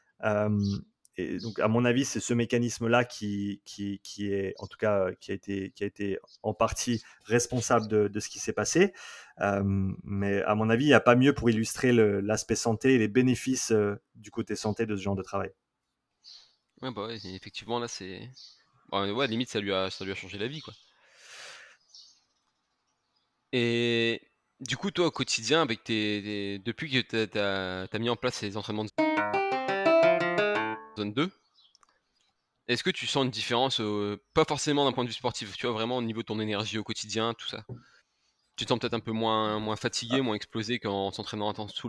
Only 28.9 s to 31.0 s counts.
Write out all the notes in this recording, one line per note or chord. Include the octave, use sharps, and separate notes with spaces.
D#4
G#2
G4
C4
G3
E4
F3
F3
G#3
A2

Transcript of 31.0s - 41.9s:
zone 2, est-ce que tu sens une différence, euh, pas forcément d'un point de vue sportif, tu vois, vraiment au niveau de ton énergie au quotidien, tout ça? Tu te sens peut-être un peu moins, moins fatigué, moins explosé qu'en s'entraînant intense tous